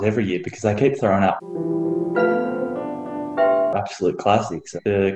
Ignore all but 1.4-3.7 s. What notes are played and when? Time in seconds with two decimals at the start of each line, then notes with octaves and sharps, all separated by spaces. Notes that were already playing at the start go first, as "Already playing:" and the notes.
Already playing: F3 G3 F4
1.55 E3
1.70 G3
1.85 F3
2.01 G3
2.15 A3 F4 B4 F5 B5
2.31 B3
2.45 C4
2.55 B3
2.61 C4
2.76 D4
3.06 D4
3.37 G4 B4 E5 G5 C6